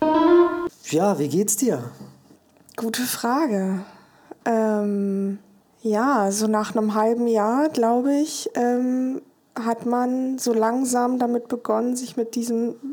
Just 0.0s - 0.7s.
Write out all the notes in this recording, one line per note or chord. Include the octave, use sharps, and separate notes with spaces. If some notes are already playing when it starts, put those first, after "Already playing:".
D#4
E4
F4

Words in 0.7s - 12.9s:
ja, wie geht's dir? Gute Frage. Ähm, ja, so nach einem halben Jahr, glaube ich, ähm, hat man so langsam damit begonnen, sich mit diesem